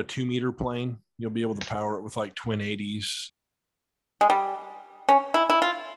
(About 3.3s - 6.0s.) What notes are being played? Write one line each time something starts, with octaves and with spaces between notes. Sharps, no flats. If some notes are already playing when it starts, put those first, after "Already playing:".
G#3
G3
C#4
E4
E4
F4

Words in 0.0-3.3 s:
two meter plane. You'll be able to power it with like twin 80s.